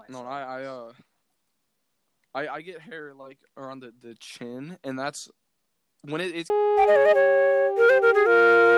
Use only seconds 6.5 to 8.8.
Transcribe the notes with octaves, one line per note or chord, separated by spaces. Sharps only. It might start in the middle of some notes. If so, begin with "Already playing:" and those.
Already playing: G#4
G5
D#5
C#5
D#5
G4 C#5
A#4
G4 C5
A#4
G#4
F4 A#4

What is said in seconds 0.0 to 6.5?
myself. no, I I uh I I get hair like around the, the chin and that's when it, it